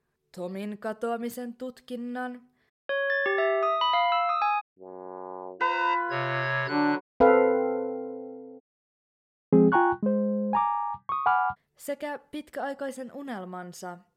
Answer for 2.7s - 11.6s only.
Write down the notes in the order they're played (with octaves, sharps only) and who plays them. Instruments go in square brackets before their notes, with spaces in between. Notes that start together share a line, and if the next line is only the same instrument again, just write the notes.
[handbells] C#5
A6
G4
E5
D#6
B5
F5
E6
D#6
G#5
[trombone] F#2
[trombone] F4 [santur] B4 [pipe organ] C5 A#5
[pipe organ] C3 C#5 G#6
[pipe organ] D3 F#6 [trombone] F#3 [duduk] D4
[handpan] C4 A4 B4 F5
[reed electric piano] F3 G#3 C4 G#4
F4 G5 G#5 A#5 C#6 F#6
G#3 C5
G#5 A#5 D6
C#6 D#6
F#5 G#5 B5 D6 F6